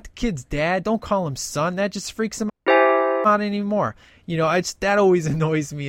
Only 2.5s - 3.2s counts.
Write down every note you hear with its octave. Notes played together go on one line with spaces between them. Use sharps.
E4 G4 C5 E5 G#5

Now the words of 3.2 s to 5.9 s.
out anymore. You know, it's that always annoys me